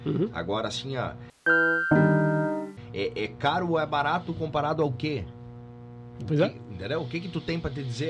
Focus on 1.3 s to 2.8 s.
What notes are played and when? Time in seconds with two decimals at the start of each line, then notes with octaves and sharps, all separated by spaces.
1.46 E3 F6 G6
1.91 D3 D#3 G3 D#4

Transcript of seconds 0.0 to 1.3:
Uhum. Agora, assim, ó,